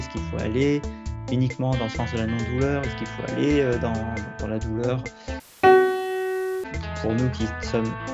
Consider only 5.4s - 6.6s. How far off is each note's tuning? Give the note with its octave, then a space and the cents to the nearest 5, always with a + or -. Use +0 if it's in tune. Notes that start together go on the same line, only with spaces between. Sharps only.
F#4 +25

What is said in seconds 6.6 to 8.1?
Pour nous qui ne sommes